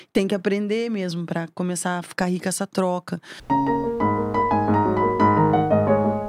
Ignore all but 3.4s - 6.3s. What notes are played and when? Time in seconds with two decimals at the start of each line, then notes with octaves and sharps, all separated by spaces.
3.50 C#3 A#5
3.67 A#3 A#5
3.84 A#3
4.00 G#2 B5
4.17 A#3
4.34 A#3 B5
4.51 G#2 G#5
4.68 G#2
4.74 A#5
4.85 F#3
4.97 B5
5.02 A#3
5.20 G#2 B5
5.36 D#3 A#5
5.53 D#3 F#5
5.70 G#2 D#5
5.87 G#3 C#5
6.04 G#3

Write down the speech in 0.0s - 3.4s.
Tem que aprender mesmo para começar a ficar rica essa troca.